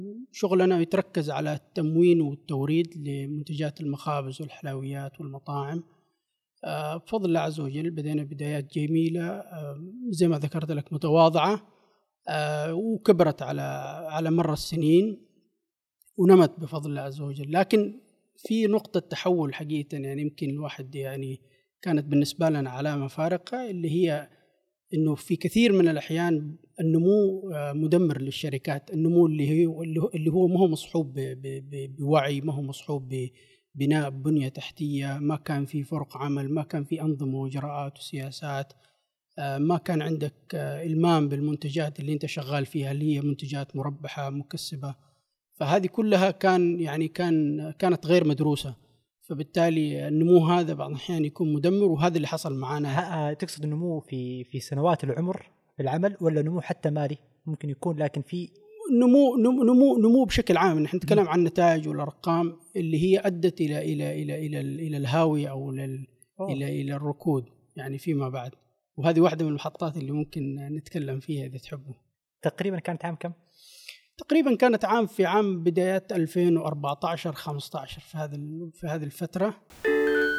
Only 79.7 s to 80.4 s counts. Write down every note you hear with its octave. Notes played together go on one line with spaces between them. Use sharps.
D4 F#4 A4 A6
G6
F#6
G6